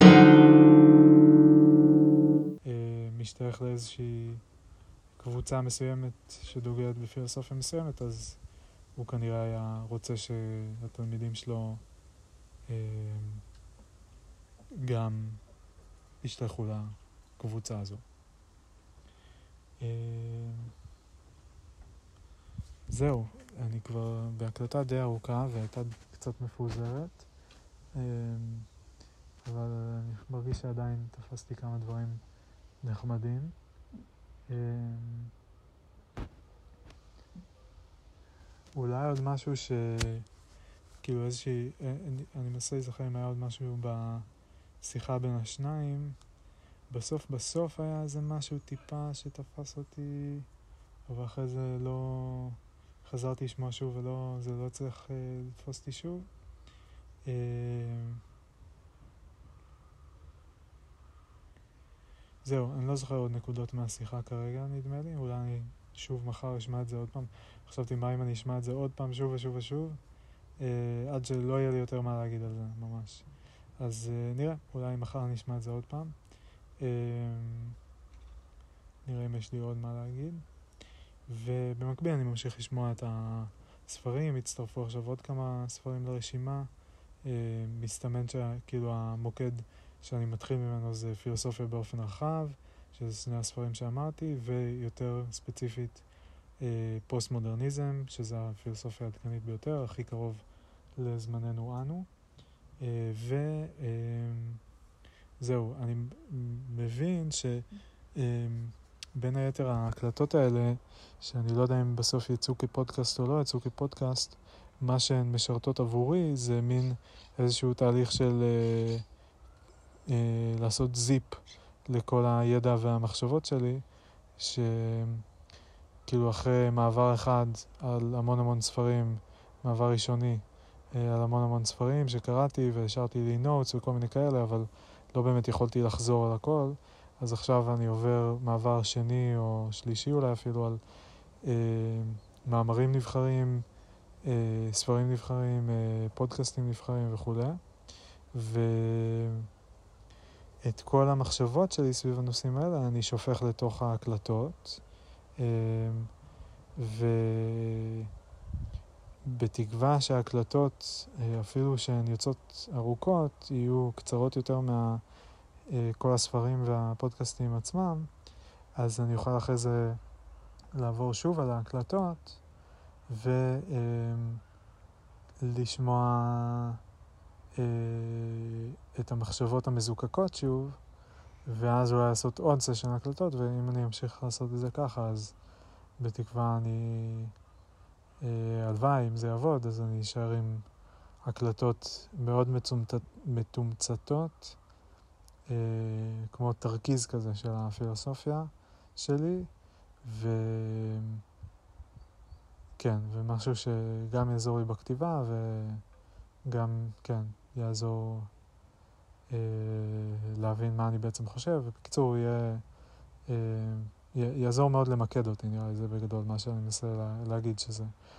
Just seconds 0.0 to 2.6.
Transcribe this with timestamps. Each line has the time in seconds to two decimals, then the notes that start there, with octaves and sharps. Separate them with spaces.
0.01 D3 F3 F#3 D#4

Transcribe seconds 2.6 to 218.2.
משתייך לאיזושהי קבוצה מסוימת שדוגלת בפילוסופיה מסוימת, אז הוא כנראה היה רוצה שהתלמידים שלו אה, גם ישתייכו לקבוצה הזו. זהו, אני כבר בהקלטה די ארוכה והייתה קצת מפוזרת, אה, אבל אני מרגיש שעדיין תפסתי כמה דברים נחמדים. אולי עוד משהו ש... כאילו איזושהי... אה, אני מנסה להיזכר אם היה עוד משהו בשיחה בין השניים. בסוף בסוף היה איזה משהו טיפה שתפס אותי, אבל אחרי זה לא... חזרתי לשמוע שוב ולא... זה לא צריך אה, לתפוס אותי שוב. אה, זהו, אני לא זוכר עוד נקודות מהשיחה כרגע, נדמה לי. אולי אני שוב מחר אשמע את זה עוד פעם. חשבתי מה אם אני אשמע את זה עוד פעם שוב ושוב ושוב, אה, עד שלא יהיה לי יותר מה להגיד על זה, ממש. אז אה, נראה, אולי מחר אני אשמע את זה עוד פעם. אה, נראה אם יש לי עוד מה להגיד. ובמקביל אני ממשיך לשמוע את הספרים, הצטרפו עכשיו עוד כמה ספרים לרשימה. אה, מסתמן שכאילו המוקד שאני מתחיל ממנו זה פילוסופיה באופן רחב. שזה שני הספרים שאמרתי, ויותר ספציפית אה, פוסט-מודרניזם, שזה הפילוסופיה העדכנית ביותר, הכי קרוב לזמננו אנו. אה, וזהו, אני מבין שבין היתר ההקלטות האלה, שאני לא יודע אם בסוף יצאו כפודקאסט או לא יצאו כפודקאסט, מה שהן משרתות עבורי זה מין איזשהו תהליך של אה, אה, לעשות זיפ לכל הידע והמחשבות שלי, שכאילו אחרי מעבר אחד על המון המון ספרים, מעבר ראשוני אה, על המון המון ספרים שקראתי והשארתי לי נוטס וכל מיני כאלה, אבל לא באמת יכולתי לחזור על הכל, אז עכשיו אני עובר מעבר שני או שלישי אולי אפילו על אה, מאמרים נבחרים, אה, ספרים נבחרים, אה, פודקאסטים נבחרים וכולי. ו... את כל המחשבות שלי סביב הנושאים האלה אני שופך לתוך ההקלטות, אמ, ובתקווה שההקלטות, אה, אפילו שהן יוצאות ארוכות, יהיו קצרות יותר מכל אה, הספרים והפודקאסטים עצמם, אז אני אוכל אחרי זה לעבור שוב על ההקלטות ולשמוע אה, את המחשבות המזוקקות שוב, ואז אולי לעשות עוד סשן הקלטות, ואם אני אמשיך לעשות את זה ככה, אז בתקווה אני... אה, הלוואי, אם זה יעבוד, אז אני אשאר עם הקלטות מאוד. מתומצתות, אה, כמו תרכיז כזה של הפילוסופיה שלי, ו... כן, ומשהו שגם יעזור לי בכתיבה וגם, כן, יעזור אה, להבין מה אני בעצם חושב, ובקיצור, יהיה, אה, יעזור מאוד למקד אותי, נראה לי זה בגדול מה שאני מנסה לה, להגיד, שזה.